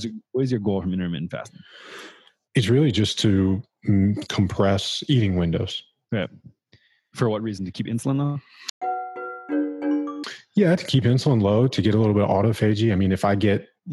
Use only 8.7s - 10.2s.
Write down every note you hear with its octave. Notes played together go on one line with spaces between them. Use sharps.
F#4 B4 F#5
F#4 B4
D4 F#4 A#4 C#5
D4 F#4 A#4 C#5 G#5
C6
D6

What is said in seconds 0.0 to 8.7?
you, what is your goal from intermittent fasting? It's really just to mm, compress eating windows. Yeah. For what reason? To keep insulin low?